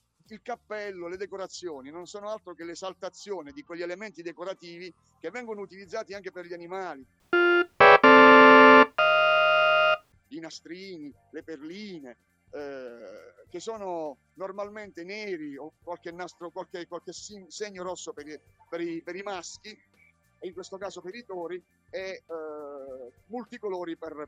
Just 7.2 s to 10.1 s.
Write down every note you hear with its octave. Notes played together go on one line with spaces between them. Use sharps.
F4
G#4 B4 C#5 D5 E5 G5
C4 A4 D5 F6
D#5 F5